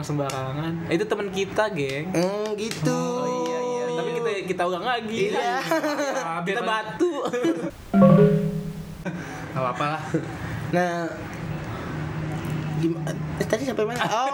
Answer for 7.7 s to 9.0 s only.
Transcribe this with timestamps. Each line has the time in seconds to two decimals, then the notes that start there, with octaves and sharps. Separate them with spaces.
7.94 G3
8.02 D#3
8.10 E3
8.18 G#4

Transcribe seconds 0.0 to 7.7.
sembarangan itu temen kita geng Hmm, gitu. oh iya iya tapi kita kita ulang lagi Iya. kita batu